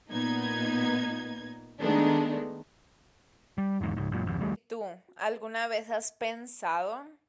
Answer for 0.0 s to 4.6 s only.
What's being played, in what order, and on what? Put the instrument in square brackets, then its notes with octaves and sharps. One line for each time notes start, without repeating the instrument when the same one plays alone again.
[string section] A#2 B3 D#4 G#6
D#3 G#3 A3 B3 D4 D#4
[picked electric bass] G3
G#1 E2 G#2
C#2 G#2
F#2 A#2
G#1 F2
D#2 G3 A3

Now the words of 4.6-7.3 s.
tú alguna vez has pensado